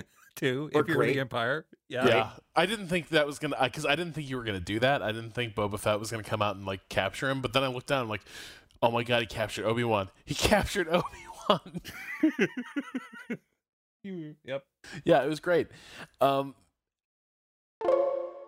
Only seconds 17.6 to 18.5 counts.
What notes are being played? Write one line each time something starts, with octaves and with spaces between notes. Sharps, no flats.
F4 A4 C5 C#5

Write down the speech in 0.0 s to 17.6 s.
two, Or if you're great. the Empire. Yeah. Yeah, I didn't think that was gonna because I didn't think you were gonna do that. I didn't think Boba Fett was gonna come out and like capture him. But then I looked down, I'm like, oh my god, he captured Obi Wan. He captured Obi Wan. Yep. yeah, it was great. Um,